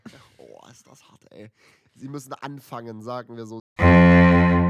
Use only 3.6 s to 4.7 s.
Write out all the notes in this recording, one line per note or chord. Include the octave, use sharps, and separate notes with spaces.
F2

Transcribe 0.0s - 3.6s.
oh, ist das hart, ey. Sie müssen anfangen, sagen wir so.